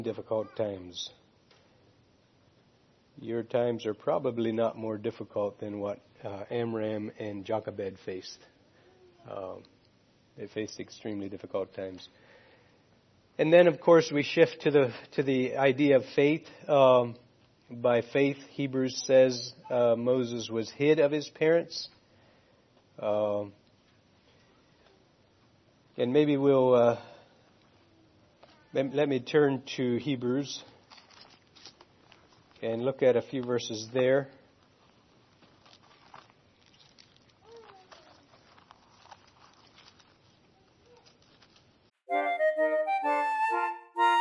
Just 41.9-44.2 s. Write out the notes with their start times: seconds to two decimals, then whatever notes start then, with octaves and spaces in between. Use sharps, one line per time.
42.08 D4 G4 C5 F5
42.24 F5
42.39 D#5
42.55 D#4 A#4 D#5
42.70 D#5
42.86 G5
43.02 D4 A4 C5 A5
43.48 F4 A#4
43.95 F4 A#4 A#5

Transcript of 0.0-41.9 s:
difficult times. Your times are probably not more difficult than what uh, Amram and Jochebed faced. Um, they faced extremely difficult times. And then, of course, we shift to the to the idea of faith. Um, by faith, Hebrews says uh, Moses was hid of his parents. Um, and maybe we'll uh, let, let me turn to Hebrews and look at a few verses there.